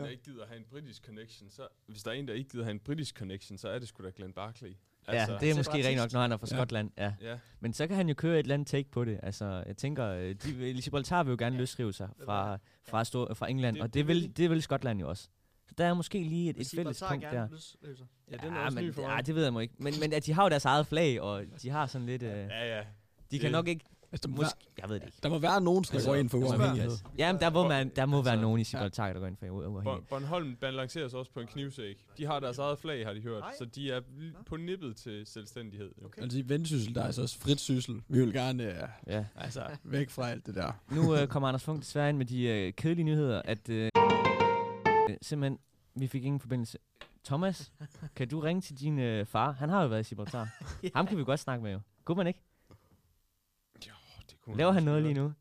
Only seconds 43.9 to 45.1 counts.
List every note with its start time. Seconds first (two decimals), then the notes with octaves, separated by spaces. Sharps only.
43.95 A2 G3 A#3 A#4
44.10 A#4
44.25 C5
44.40 A#4
44.85 A4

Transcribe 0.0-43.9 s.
der ikke gider have en britisk connection, så... Hvis der er en, der ikke gider have en britisk connection, så er det sgu da Glenn Barkley. Altså, ja, det er måske rent nok, når han er fra ja. Skotland. Ja. ja. Men så kan han jo køre et eller andet take på det. Altså, jeg tænker, øh, de, Gibraltar vil jo gerne løsrive sig fra, fra, Stor, fra England, det, og det vil, det vil Skotland jo også. Så der er måske lige et, et fælles punkt der. Ja, den er ja, også men, ny for ja, det ved jeg ikke. Men, men at de har jo deres eget flag, og de har sådan lidt... Øh, ja, ja. De kan nok ikke Altså, der, Måske, jeg ved det ikke. Der må være nogen, der altså, går ind for uafhængighed. Jamen, der må, man, der må altså, være nogen i Gibraltar, der går ind for uafhængighed. Bornholm balanceres også på en knivsæk. De har deres eget flag, har de hørt. Så de er på nippet til selvstændighed. Okay. Altså i vendsyssel, der er altså også frit syssel. Vi vil gerne uh, ja. altså, væk fra alt det der. Nu uh, kommer Anders Funk desværre ind med de uh, kedelige nyheder, at uh,